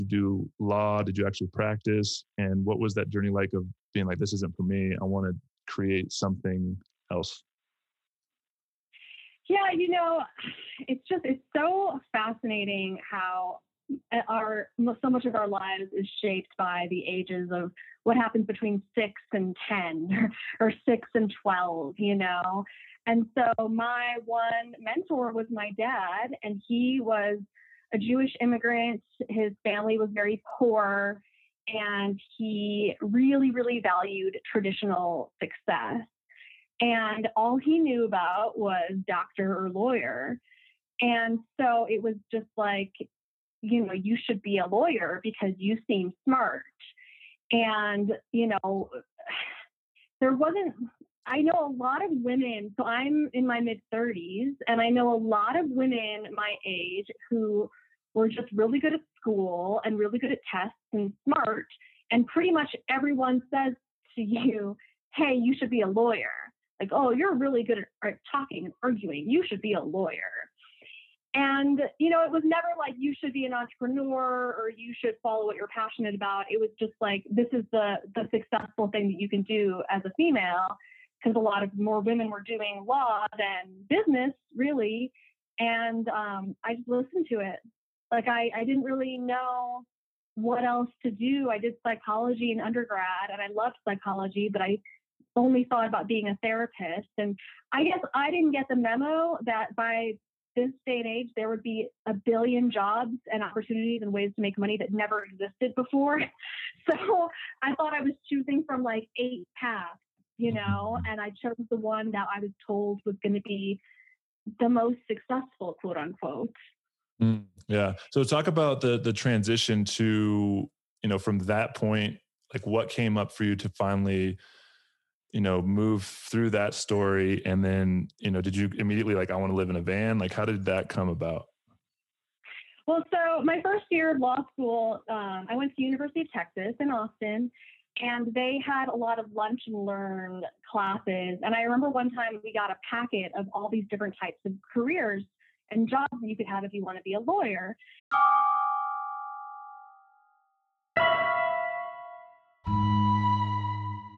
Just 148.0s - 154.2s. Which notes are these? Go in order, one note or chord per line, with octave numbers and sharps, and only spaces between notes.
G5 G#5 D6 D#6 F6
E5 F5 B5 C#6
G#2 B5